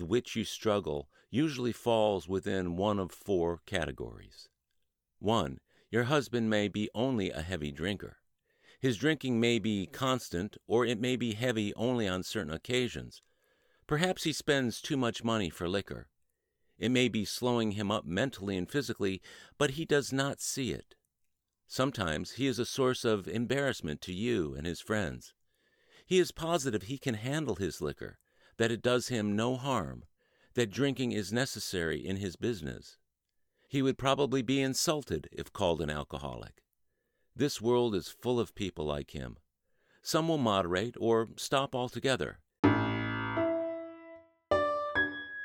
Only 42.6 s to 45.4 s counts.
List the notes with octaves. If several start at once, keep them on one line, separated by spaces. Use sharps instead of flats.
A1
E4
D5
G#6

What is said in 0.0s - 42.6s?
which you struggle usually falls within one of four categories. 1. Your husband may be only a heavy drinker. His drinking may be constant, or it may be heavy only on certain occasions. Perhaps he spends too much money for liquor. It may be slowing him up mentally and physically, but he does not see it. Sometimes he is a source of embarrassment to you and his friends. He is positive he can handle his liquor, that it does him no harm, that drinking is necessary in his business. He would probably be insulted if called an alcoholic. This world is full of people like him. Some will moderate or stop altogether,